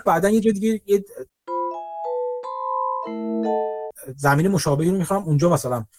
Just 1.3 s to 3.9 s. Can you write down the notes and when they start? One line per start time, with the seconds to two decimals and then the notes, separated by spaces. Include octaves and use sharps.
1.47 F4 C5 B5
1.71 E5 G#5
2.04 B4 A5
2.43 C5 A5 B5 C6
3.03 A3 E4 A#4 E5
3.43 A4 D#5 F#5 A5